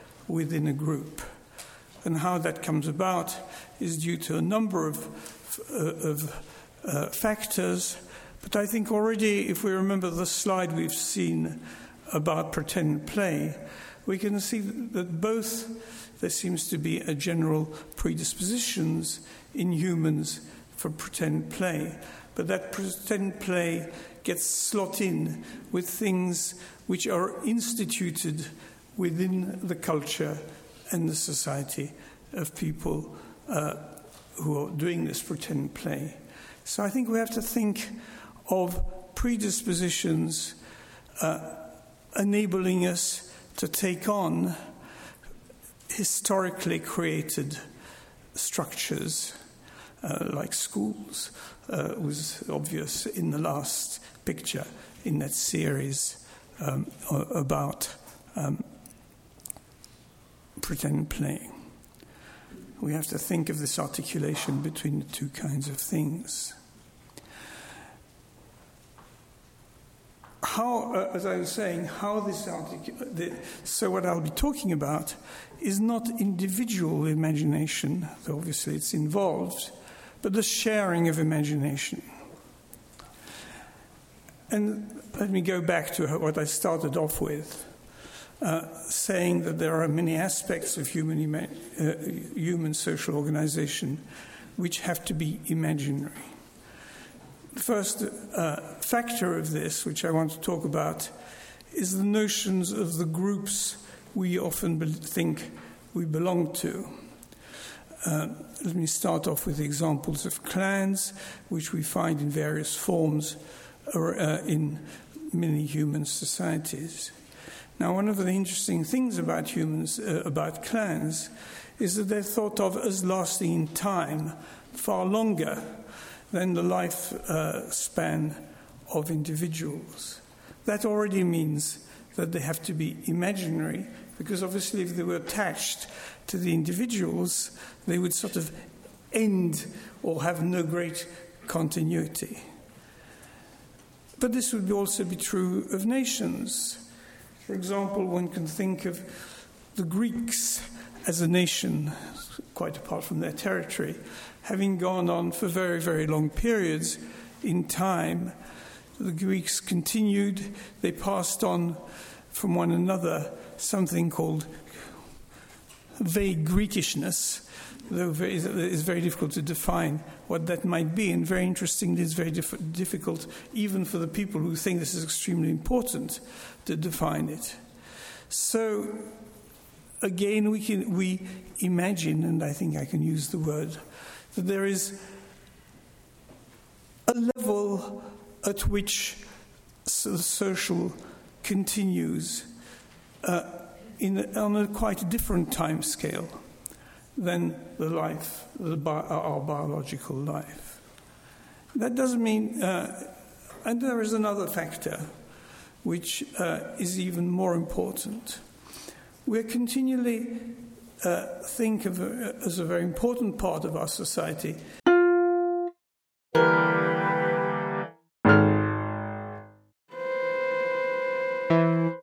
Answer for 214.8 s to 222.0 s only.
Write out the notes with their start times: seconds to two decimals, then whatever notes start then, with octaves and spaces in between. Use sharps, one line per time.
214.86 F4
216.35 D3 E3 G3 A#3 G4 A#4 B4
218.25 G#1 G#2 A4 F6
219.94 B4 C5
221.50 E3 E4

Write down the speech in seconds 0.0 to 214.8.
within a group. And how that comes about is due to a number of, uh, of uh, factors. But I think already, if we remember the slide we've seen about pretend play, we can see that both there seems to be a general predispositions in humans for pretend play. But that pretend play gets slot in with things which are instituted within the culture and the society of people uh, who are doing this pretend play. So I think we have to think of predispositions uh, enabling us to take on historically created structures uh, like schools uh, was obvious in the last picture in that series um, about um, pretend playing. We have to think of this articulation between the two kinds of things. How, uh, as I was saying, how this article, so what I'll be talking about is not individual imagination, though obviously it's involved, but the sharing of imagination. And let me go back to what I started off with, uh, saying that there are many aspects of human, ima- uh, human social organization which have to be imaginary. The first uh, factor of this, which I want to talk about, is the notions of the groups we often be- think we belong to. Uh, let me start off with examples of clans, which we find in various forms uh, in many human societies. Now, one of the interesting things about humans, uh, about clans, is that they're thought of as lasting in time far longer than the lifespan uh, of individuals. That already means that they have to be imaginary, because obviously, if they were attached to the individuals, they would sort of end or have no great continuity. But this would also be true of nations. For example, one can think of the Greeks as a nation, quite apart from their territory, having gone on for very, very long periods in time. The Greeks continued, they passed on from one another something called vague Greekishness, though it's very difficult to define what that might be. And very interestingly, it's very diff- difficult even for the people who think this is extremely important to define it. So, again, we, can, we imagine, and I think I can use the word, that there is a level at which the social continues uh, in, on a quite different time scale than the life, the bi- our biological life. That doesn't mean, uh, and there is another factor which uh, is even more important. We're continually uh, think of uh, as a very important part of our society